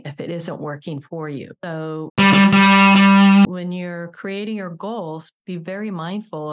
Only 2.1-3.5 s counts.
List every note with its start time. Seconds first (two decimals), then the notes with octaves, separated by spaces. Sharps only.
2.18 G3
2.33 G3
2.53 G3
2.95 G3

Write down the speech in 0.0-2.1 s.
if it isn't working for you. So